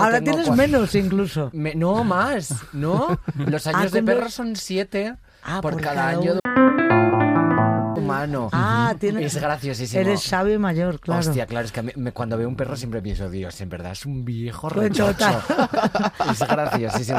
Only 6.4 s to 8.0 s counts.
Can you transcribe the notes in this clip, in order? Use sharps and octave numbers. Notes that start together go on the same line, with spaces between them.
B3
C4
D4
E4
A2 F4
A2
D4
E3
B3
A2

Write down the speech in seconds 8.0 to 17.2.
humano. Ah, tienes- Es graciosísimo. Eres sabio mayor, claro. Hostia, claro, es que a mí- me- cuando veo un perro siempre pienso, Dios, en verdad es un viejo rechocho. es graciosísimo.